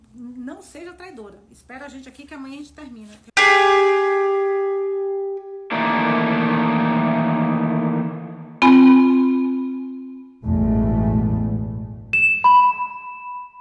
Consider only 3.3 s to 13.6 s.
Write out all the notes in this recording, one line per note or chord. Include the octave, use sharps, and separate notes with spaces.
G4 G#4
D#3 E3 A3 A#3 D4
C4 F4 G#5 B5
A1 E2 G2 B2 G#3 A3
E7
B5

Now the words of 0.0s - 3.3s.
Não seja traidora. Espera a gente aqui que amanhã a gente termina.